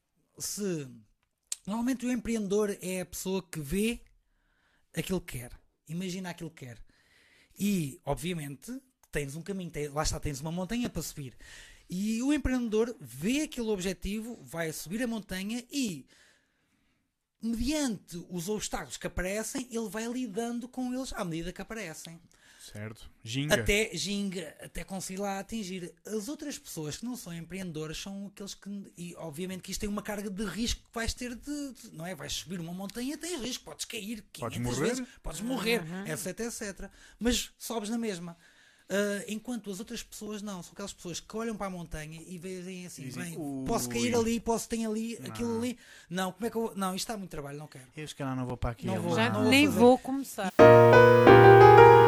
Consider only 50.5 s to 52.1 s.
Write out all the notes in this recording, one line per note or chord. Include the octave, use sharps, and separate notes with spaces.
A#2 A#3 D#5
B4
A#2 A#3 G4
G4
G#4
A#4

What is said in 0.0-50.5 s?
Se. Normalmente o empreendedor é a pessoa que vê aquilo que quer, imagina aquilo que quer. E, obviamente, tens um caminho, tem- lá está, tens uma montanha para subir. E o empreendedor vê aquele objetivo, vai subir a montanha e, mediante os obstáculos que aparecem, ele vai lidando com eles à medida que aparecem. Certo. Ginga. Até ginga, até conseguir lá atingir. As outras pessoas que não são empreendedoras são aqueles que, e obviamente que isto tem uma carga de risco que vais ter de, de- não é? Vais subir uma montanha, tens risco, podes cair 500 Podes morrer. vezes, podes morrer, etc, etc. Mas sobes na mesma. Ah, enquanto as outras pessoas não, são aquelas pessoas que olham para a montanha e veem assim, Dizem, bem, "Ui." posso cair ali, posso ter ali, aquilo ali. Não, como é que eu vou? Não, isto está muito trabalho, não quero. Eu se calhar não vou para aqui. Não vou. Já não vou nem fazer. vou começar.